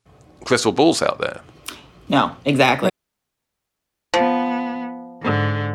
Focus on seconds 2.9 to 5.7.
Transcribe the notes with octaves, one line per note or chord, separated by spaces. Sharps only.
F3 B3
G#2 D3